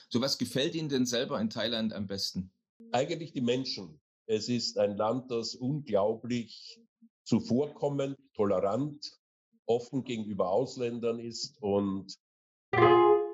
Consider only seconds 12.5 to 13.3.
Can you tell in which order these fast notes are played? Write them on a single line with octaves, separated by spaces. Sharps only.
G4 F4 G#4